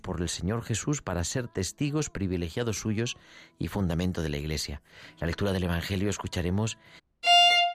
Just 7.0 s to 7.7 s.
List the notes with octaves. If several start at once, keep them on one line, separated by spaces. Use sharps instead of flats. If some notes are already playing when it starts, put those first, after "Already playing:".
F5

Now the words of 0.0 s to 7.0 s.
por el Señor Jesús para ser testigos privilegiados suyos y fundamento de la Iglesia. La lectura del Evangelio escucharemos